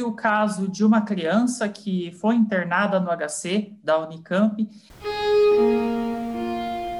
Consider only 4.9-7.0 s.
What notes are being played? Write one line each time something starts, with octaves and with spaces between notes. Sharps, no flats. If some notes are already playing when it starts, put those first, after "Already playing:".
G#4
A#3
F4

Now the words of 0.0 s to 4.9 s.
o caso de uma criança que foi internada no HC da Unicamp